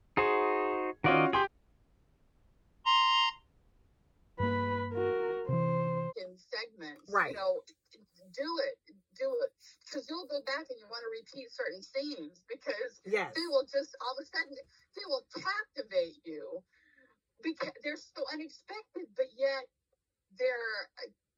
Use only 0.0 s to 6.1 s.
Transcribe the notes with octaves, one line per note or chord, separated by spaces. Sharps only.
D#4 F#4 G#4 C5
D#3 C#4 F4 F#4 D5 D#5
G4 G#4 G5 C6
A#5 C6
G2 A#3 B4 B5
F#4 A#4
C3 E3 C5